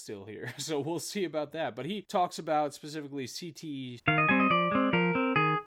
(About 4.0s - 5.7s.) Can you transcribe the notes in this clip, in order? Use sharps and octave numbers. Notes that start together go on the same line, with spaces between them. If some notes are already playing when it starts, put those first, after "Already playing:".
D#3 F5
D#5
G3 C4 G#5
D#5
F3 D5
G#3 C4
F3 A#4
C4
D#3 G#4